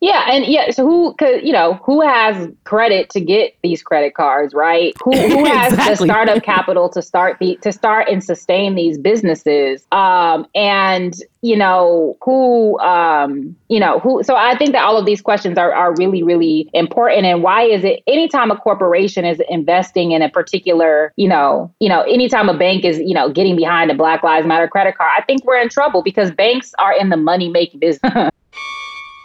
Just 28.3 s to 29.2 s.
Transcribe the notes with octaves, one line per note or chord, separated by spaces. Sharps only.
C#6 D6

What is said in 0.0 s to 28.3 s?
Yeah, and yeah, so who could you know who has credit to get these credit cards? Right? Who who has exactly. the startup capital to start the to start and sustain these businesses? Um, and you know who um you know who so i think that all of these questions are, are really really important and why is it anytime a corporation is investing in a particular you know you know anytime a bank is you know getting behind a black lives matter credit card i think we're in trouble because banks are in the money making business